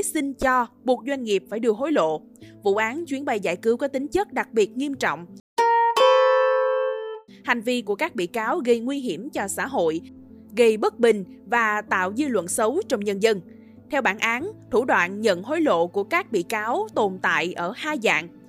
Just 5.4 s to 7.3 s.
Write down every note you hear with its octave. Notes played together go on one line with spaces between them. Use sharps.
A#4
A4 B4 C5 C#6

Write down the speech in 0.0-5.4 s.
xin cho, buộc doanh nghiệp phải đưa hối lộ. Vụ án chuyến bay giải cứu có tính chất đặc biệt nghiêm trọng.